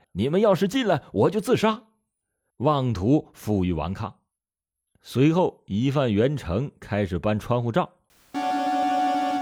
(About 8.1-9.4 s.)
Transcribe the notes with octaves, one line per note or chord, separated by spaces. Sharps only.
C#4 D4 F#5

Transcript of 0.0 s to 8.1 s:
你们要是进来，我就自杀！”妄图负隅顽抗。随后，疑犯袁成开始搬窗户罩，